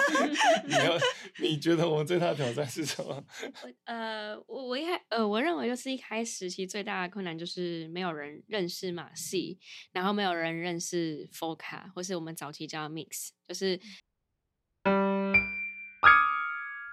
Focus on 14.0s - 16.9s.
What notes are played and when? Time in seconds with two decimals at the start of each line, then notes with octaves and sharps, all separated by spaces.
14.85 G3
15.34 D7
16.03 D6 D#6 F6 G#6 C#7